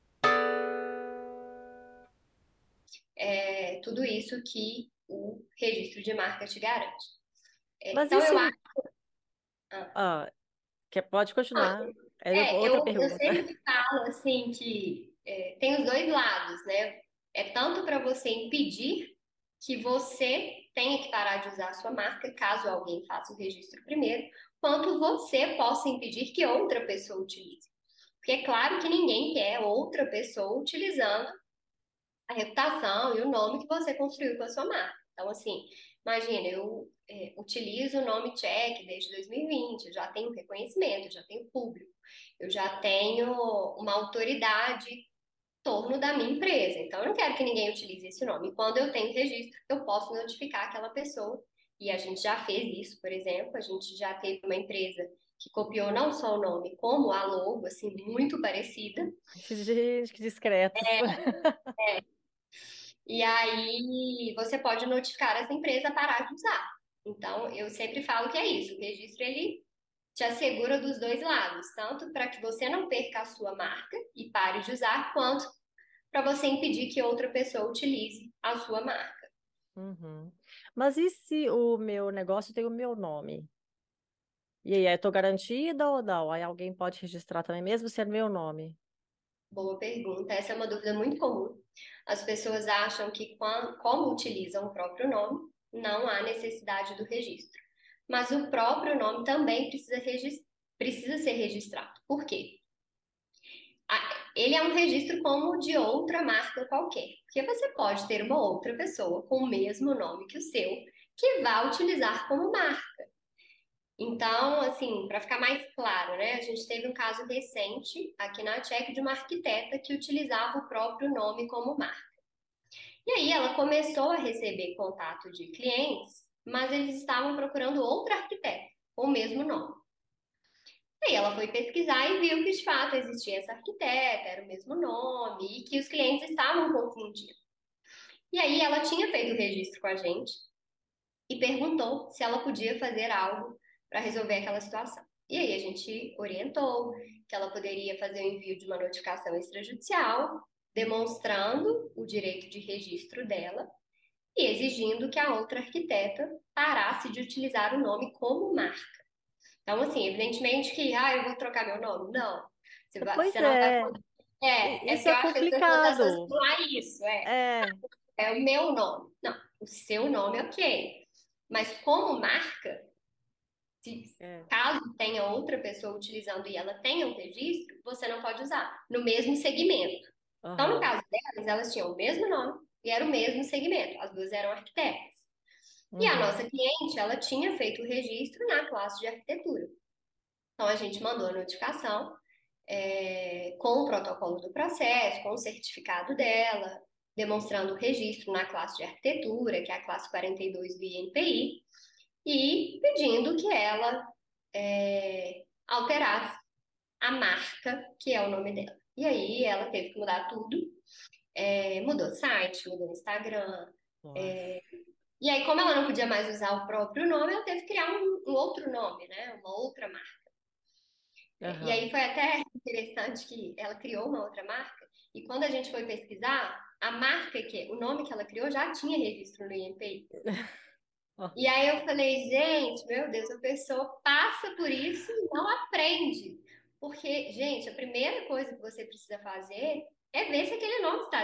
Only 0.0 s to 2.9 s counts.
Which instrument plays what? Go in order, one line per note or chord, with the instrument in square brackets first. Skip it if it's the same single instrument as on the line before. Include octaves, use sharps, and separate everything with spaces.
[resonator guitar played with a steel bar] B3 G#4 A4 D5